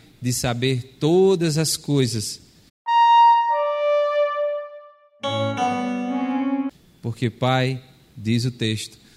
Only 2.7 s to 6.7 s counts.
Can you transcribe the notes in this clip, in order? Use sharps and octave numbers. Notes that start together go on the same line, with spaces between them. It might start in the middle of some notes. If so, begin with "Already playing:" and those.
A#5
D5
A2 C#4
G3 B3
C4 C#4